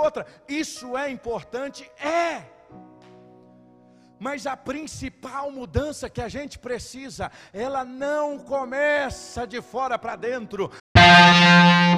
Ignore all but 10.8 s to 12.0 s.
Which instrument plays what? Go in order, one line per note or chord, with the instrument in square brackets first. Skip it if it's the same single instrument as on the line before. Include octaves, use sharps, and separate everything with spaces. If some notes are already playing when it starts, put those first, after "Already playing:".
[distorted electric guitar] F3 F5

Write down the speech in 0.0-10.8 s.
outra, isso é importante? É. Mas a principal mudança que a gente precisa, ela não começa de fora para dentro,